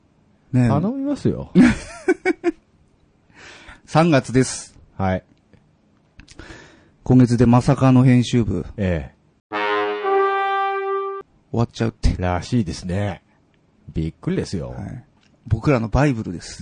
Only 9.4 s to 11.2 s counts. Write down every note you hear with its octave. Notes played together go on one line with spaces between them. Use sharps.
G#2
G4